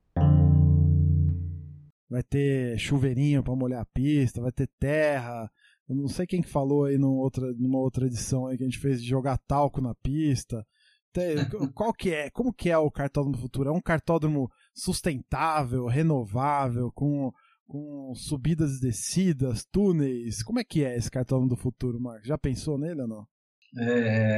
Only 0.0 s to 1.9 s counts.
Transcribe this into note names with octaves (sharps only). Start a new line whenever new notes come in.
F2 D3